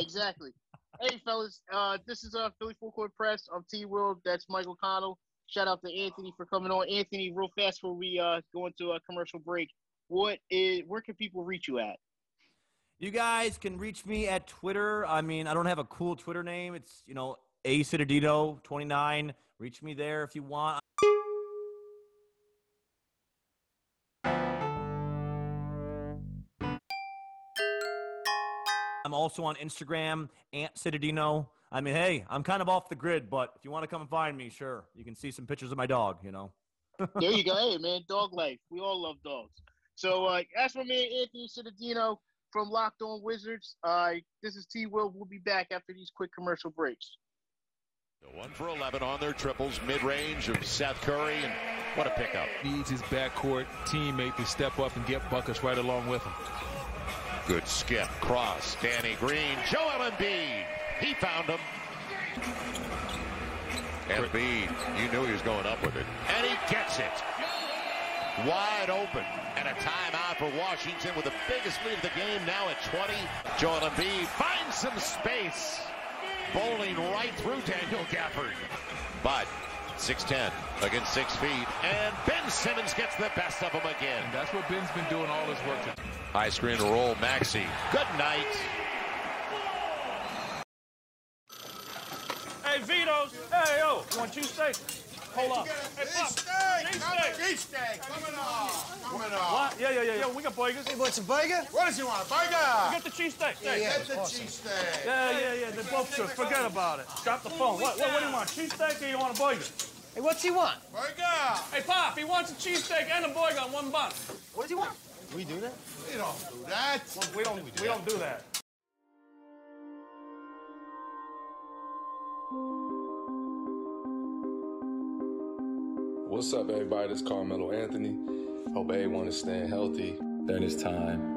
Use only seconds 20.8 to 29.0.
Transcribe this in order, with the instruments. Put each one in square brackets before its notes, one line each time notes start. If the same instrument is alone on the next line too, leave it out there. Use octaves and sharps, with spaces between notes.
[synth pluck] G#4 D6
[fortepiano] D2 F3 E5 [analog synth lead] B3
[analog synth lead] D3 [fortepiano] A4
[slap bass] G1
[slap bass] F1 D#2 [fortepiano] D3 B3
[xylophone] G5
G#4 E5 G6 A6 G7
F5 F6
G#5 C6 C#6 A6 A#6
G#5 C6 D#6 G6 A6 B6